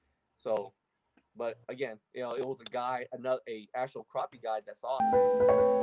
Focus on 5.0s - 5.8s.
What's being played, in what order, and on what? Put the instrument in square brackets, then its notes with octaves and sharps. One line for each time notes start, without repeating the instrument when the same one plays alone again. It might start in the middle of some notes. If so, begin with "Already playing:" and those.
Already playing: [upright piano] G5
B4
B4
C#5
B4